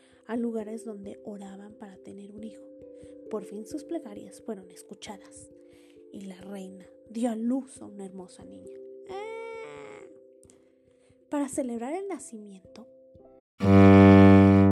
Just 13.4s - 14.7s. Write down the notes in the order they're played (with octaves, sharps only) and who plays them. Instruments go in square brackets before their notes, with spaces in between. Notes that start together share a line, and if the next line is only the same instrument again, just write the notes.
[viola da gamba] G2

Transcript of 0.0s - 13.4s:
a lugares donde oraban para tener un hijo. Por fin sus plegarias fueron escuchadas y la reina dio a luz a una hermosa niña. ¡Ah! Para celebrar el nacimiento